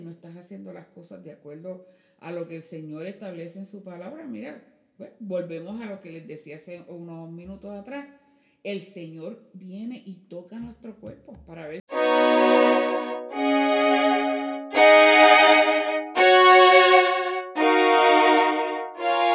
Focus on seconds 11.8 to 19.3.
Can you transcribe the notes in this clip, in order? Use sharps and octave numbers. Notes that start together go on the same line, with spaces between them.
B3 D#4 F#4 C#5
C#4 G#4 D#5 F#5
D#4 G#4 D#5 F#5
F#4 C#5 F#5
D#4 F#4 A#4 F5
F4 A#4 C#5 F5 G#5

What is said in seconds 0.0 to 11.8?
y no estás haciendo las cosas de acuerdo a lo que el Señor establece en su palabra, mira, volvemos a lo que les decía hace unos minutos atrás. El Señor viene y toca nuestro cuerpo para ver